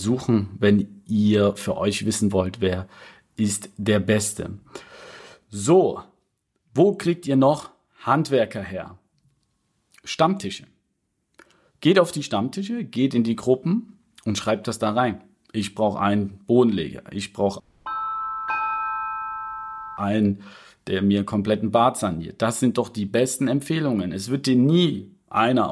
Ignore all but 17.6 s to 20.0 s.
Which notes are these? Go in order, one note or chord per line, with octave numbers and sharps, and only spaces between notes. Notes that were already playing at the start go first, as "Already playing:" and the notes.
A5 C6 E6 G6
A5 C6 E6 G6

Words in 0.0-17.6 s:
suchen, wenn ihr für euch wissen wollt, wer ist der Beste. So, wo kriegt ihr noch Handwerker her? Stammtische. Geht auf die Stammtische, geht in die Gruppen und schreibt das da rein. Ich brauche einen Bodenleger, ich brauche